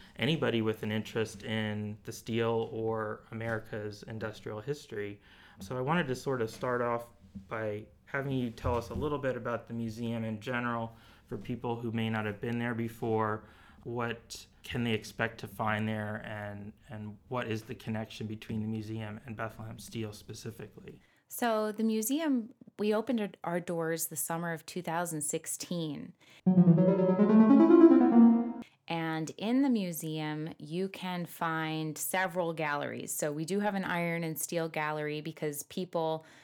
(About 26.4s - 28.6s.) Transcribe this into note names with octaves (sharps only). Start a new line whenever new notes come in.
F#3
F3
E3
F#3
G3
F#3
F#3
G#3
A3
A3
C#4
E4
F4
E4
C4
B3
A#3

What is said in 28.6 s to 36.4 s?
And in the museum, you can find several galleries. So, we do have an iron and steel gallery because people